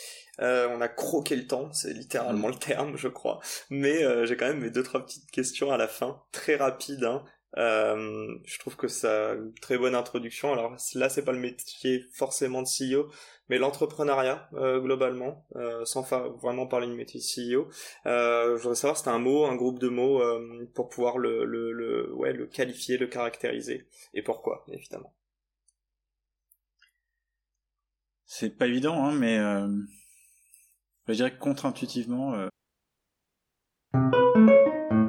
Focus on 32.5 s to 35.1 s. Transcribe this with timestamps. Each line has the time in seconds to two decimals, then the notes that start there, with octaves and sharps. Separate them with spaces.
33.94 C3
34.13 B4
34.35 A3
34.48 C#5
34.66 D#4
34.91 A2